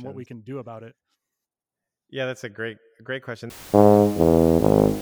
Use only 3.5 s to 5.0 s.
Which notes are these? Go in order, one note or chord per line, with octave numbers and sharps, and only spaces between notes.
G#2
E2
G#1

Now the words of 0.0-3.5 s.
on what we can do about it. Yeah that's a great great question.